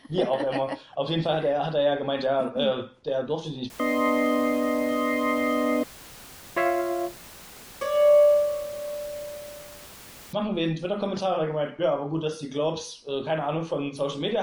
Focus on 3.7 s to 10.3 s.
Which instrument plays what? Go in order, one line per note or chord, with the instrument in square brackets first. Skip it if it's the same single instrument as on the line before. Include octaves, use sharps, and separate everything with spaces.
[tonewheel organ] B3 D4 D#5 C6
[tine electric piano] F4 C#5 E5 F5
[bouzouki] C#5 D5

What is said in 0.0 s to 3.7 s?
Wie auch immer. Auf jeden Fall hat er, hat er ja gemeint, ja, äh, der durfte die nicht